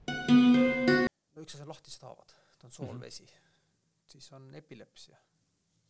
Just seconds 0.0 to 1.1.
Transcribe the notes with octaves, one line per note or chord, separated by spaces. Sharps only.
F#5
B3
C5
F#4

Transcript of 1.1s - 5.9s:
no üks asi on lahtised haavad, ta on soolvesi mm, -hmm. siis on epilepsia.